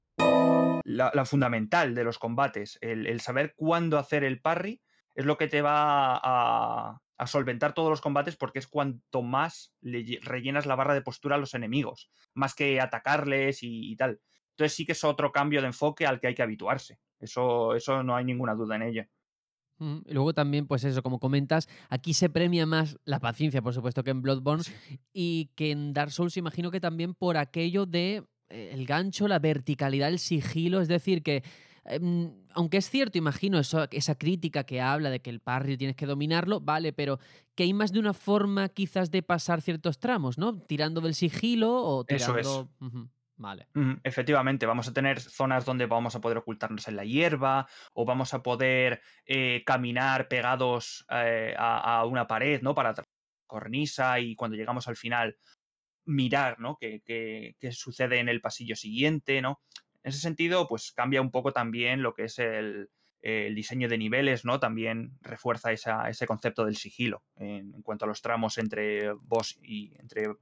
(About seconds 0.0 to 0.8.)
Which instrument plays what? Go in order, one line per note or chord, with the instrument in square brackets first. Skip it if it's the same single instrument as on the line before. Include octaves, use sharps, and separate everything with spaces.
[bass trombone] E3 [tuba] C4 [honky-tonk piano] D5 A5 B5 [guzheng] D#5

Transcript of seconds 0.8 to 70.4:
fundamental de los combates. El, saber cuándo hacer el parry es lo que te va a, a solventar todos los combates porque es cuanto más le rellenas la barra de postura a los enemigos, más que atacarles y, tal. Entonces sí que es otro cambio de enfoque al que hay que habituarse. Eso, eso no hay ninguna duda en ello. Mm, luego también, pues eso, como comentas, aquí se premia más la paciencia, por supuesto, que en Bloodborne y que en Dark Souls imagino que también por aquello de el gancho, la verticalidad, el sigilo, es decir, que em, aunque es cierto, imagino eso, esa crítica que habla de que el parry tienes que dominarlo, vale, pero que hay más de una forma quizás de pasar ciertos tramos, ¿no? Tirando del sigilo o tirando... Eso es. Vale. Efectivamente, vamos a tener zonas donde vamos a poder ocultarnos en la hierba o vamos a poder eh, caminar pegados eh, a, una pared, ¿no? Para cornisa y cuando llegamos al final mirar, ¿no? Qué, qué, sucede en el pasillo siguiente, ¿no? En ese sentido, pues cambia un poco también lo que es el, diseño de niveles, ¿no? También refuerza ese concepto del sigilo en, cuanto a los tramos entre boss y entre